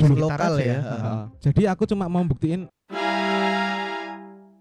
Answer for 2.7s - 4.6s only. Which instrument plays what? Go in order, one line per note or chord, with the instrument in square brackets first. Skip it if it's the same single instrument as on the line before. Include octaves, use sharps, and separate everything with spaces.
[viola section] G3 E4 F5 G#5 A#5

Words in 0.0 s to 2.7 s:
di dulu. Lokal aja ya. Heeh. Jadi aku cuma mau buktiin